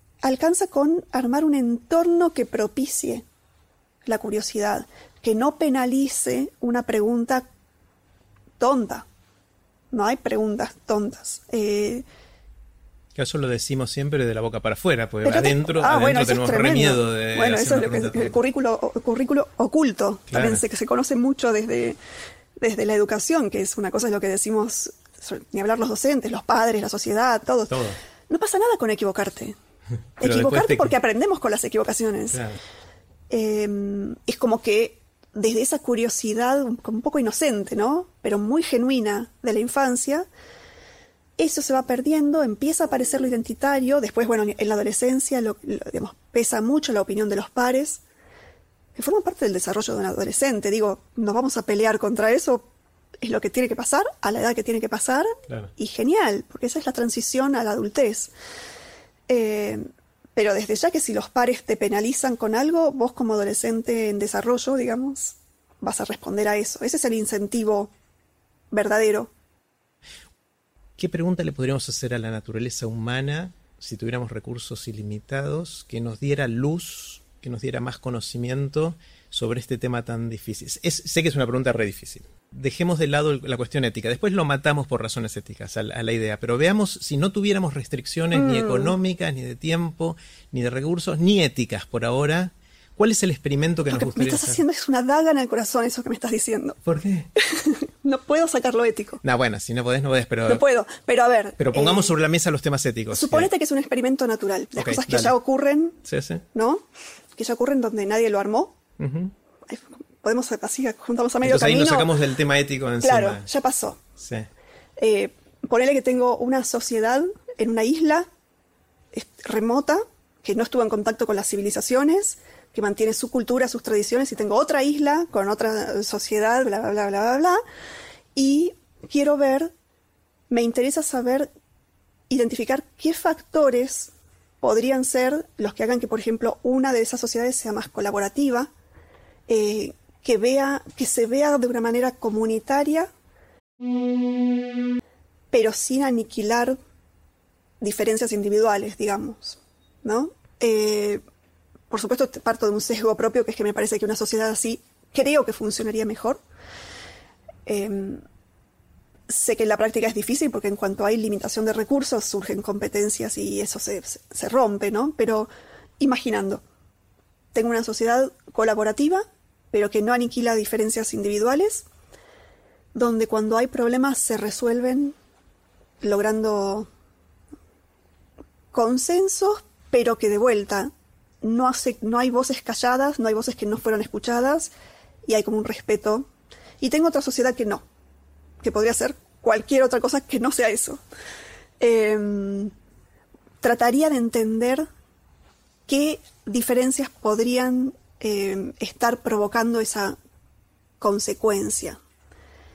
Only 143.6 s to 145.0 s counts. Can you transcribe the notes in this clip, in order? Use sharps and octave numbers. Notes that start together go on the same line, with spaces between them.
B3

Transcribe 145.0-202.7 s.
pero sin aniquilar diferencias individuales, digamos, ¿no? Eh, por supuesto, parto de un sesgo propio, que es que me parece que una sociedad así creo que funcionaría mejor. Em, sé que en la práctica es difícil porque en cuanto hay limitación de recursos surgen competencias y eso se, se rompe, ¿no? Pero imaginando, tengo una sociedad colaborativa pero que no aniquila diferencias individuales, donde cuando hay problemas se resuelven logrando consensos, pero que de vuelta no, hace, no hay voces calladas, no hay voces que no fueron escuchadas y hay como un respeto. Y tengo otra sociedad que no, que podría ser cualquier otra cosa que no sea eso. Em, trataría de entender qué diferencias podrían eh, estar provocando esa consecuencia.